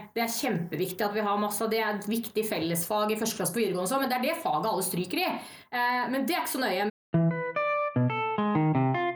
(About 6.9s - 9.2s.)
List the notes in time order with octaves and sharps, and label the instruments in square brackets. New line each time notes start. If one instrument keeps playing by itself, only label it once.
[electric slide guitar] E3
B4
D5
B2
A4
G#3
D#3
C3
F4